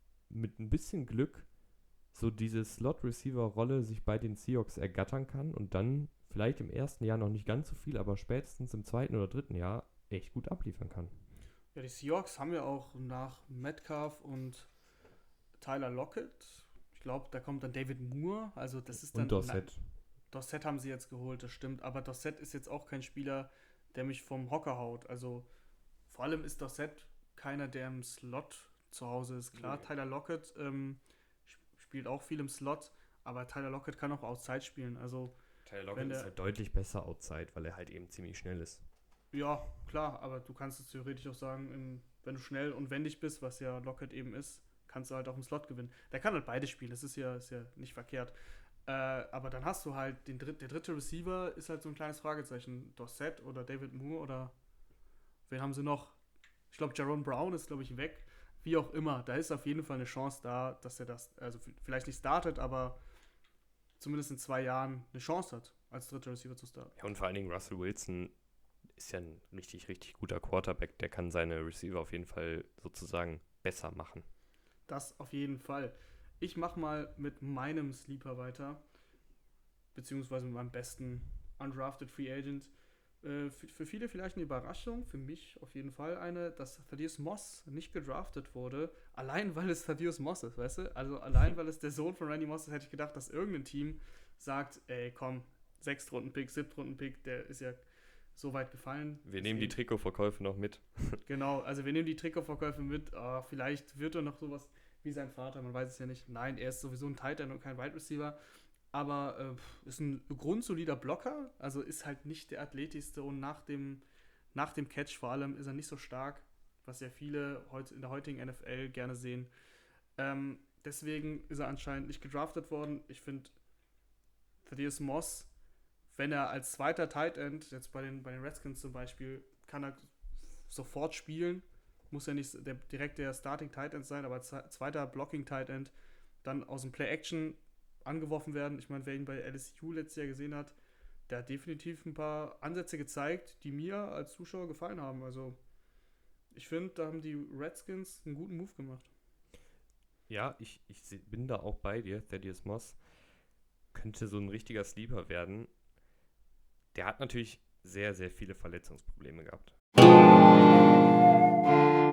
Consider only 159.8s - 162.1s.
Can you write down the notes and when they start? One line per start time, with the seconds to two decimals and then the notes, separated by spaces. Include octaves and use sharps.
159.98 G#2 B2 D#3 F3 G#3 D4 G5
160.71 F5
161.65 D3 F4